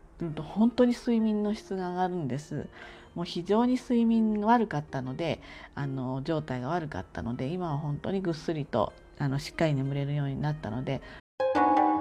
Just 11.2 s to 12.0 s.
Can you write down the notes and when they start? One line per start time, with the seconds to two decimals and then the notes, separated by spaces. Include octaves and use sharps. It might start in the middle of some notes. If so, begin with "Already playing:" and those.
11.40 C5 G#5
11.55 F#3 B3 D4 D#4 G#5 C#6
11.77 G3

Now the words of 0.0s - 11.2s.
ると本当に睡眠の質が上がるんです。もう非常に睡眠悪かったのであの状態が悪かったので今は本当にぐっすりとあのしっかり眠れるようになったので